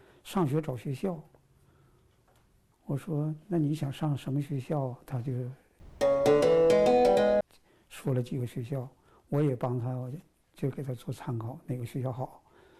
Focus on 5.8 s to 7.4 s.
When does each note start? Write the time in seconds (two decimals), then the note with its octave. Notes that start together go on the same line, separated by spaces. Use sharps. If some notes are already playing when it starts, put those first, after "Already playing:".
6.01 C#3
6.26 D3
6.42 E3
6.70 G#3
6.86 B3
7.05 G3
7.17 G#3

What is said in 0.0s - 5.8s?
上学找学校。我说：“那你想上什么学校？”他就